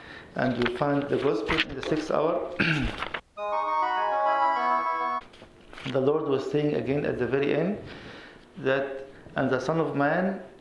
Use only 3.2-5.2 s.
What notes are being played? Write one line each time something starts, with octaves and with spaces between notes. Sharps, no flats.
G#3 D#6
D#4 C#6
D#4 C#6
F#4 B5
G#3 G#5
C#4
E4 B5
E4
B3 C#6
E4
E4
B3